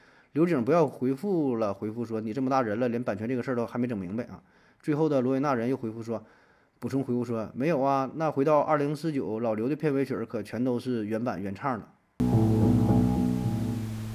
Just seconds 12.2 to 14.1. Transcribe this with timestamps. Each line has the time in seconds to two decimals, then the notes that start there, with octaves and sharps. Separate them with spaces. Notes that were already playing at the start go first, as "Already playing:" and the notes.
Already playing: B1
12.33 A2
12.61 B1
12.89 B1
13.16 B1
13.44 A2